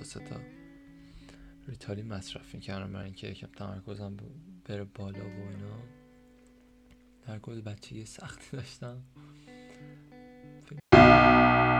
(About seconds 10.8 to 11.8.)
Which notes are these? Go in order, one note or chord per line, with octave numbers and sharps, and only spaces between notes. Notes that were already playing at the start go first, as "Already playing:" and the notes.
B1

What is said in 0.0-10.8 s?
سه تا ریتالی مصرف می‌کردم برای اینکه یکم تمرکزم بره بالا و اینا. در کل بچگی سختی داشتم. فکر